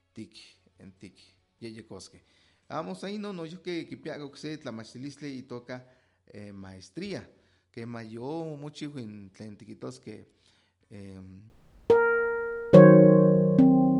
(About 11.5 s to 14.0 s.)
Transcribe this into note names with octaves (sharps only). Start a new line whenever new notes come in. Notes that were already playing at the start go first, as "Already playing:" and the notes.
A#4
D#3 F#3 C5 C#5
C4